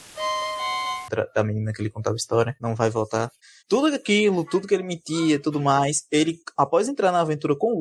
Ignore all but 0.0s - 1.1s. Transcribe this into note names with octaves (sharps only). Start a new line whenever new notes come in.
D#5 C6
F#5 C6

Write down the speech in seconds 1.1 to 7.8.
da menina que ele contava a história, não vai voltar. Tudo aquilo, tudo que ele mentia, tudo mais, ele, após entrar na aventura com o